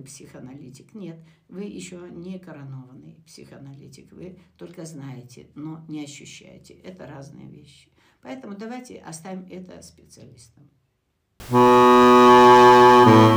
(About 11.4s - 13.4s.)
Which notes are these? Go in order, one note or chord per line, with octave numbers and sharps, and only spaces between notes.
B2
A2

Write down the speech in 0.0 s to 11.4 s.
психоаналитик. Нет, вы еще не коронованный психоаналитик. Вы только знаете, но не ощущаете. Это разные вещи. Поэтому давайте оставим это специалистам.